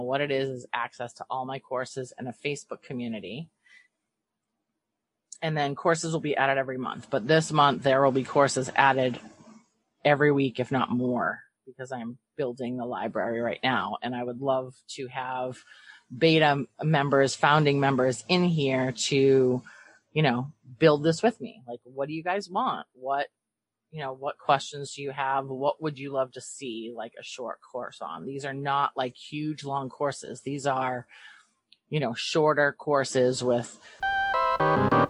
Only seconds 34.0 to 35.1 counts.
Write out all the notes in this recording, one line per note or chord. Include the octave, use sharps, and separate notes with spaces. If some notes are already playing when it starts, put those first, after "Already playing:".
G5
C5 E5 B5
D#3 G4 B4 C#5
G2 C3 G#3
A#2 D#3 B3 C#4 D4 G4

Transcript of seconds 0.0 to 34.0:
What it is is access to all my courses and a Facebook community. And then courses will be added every month, but this month there will be courses added every week, if not more, because I'm building the library right now. And I would love to have beta members, founding members in here to, you know, build this with me. Like, what do you guys want? What, you know, what questions do you have? What would you love to see like a short course on? These are not like huge long courses. These are, you know, shorter courses with,